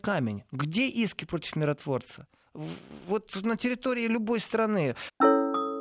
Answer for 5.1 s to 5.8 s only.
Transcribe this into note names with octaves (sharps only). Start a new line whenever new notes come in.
C#4 E4 A4 C#5 E6
D#6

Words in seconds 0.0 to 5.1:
камень. Где иски против миротворца? вот на территории любой страны,